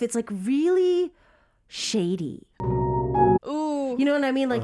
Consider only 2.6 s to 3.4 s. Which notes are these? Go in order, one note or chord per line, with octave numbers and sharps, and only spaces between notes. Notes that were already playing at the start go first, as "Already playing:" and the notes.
Already playing: C2 A#2 F#3 A#5
A#5
A#5
A#2 F#3 G#5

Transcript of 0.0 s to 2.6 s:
it's like really shady,